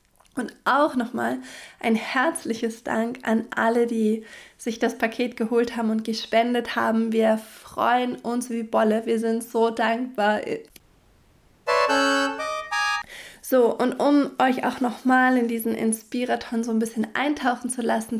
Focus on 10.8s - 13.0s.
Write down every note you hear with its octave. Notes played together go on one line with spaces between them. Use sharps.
B4 C#5 D5 E5 A5 C6
C#4 A4 E6 F#6 G6
D#5 D6
G#5 A#5 D6 D#6